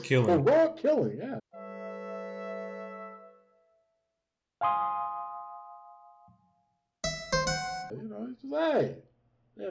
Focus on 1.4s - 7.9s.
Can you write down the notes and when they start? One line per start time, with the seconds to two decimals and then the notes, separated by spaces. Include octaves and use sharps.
1.55 G3 A4 B4 C#5 E5
4.61 F5 G#5 C6 D#6
7.04 E5
7.33 C5
7.47 F#5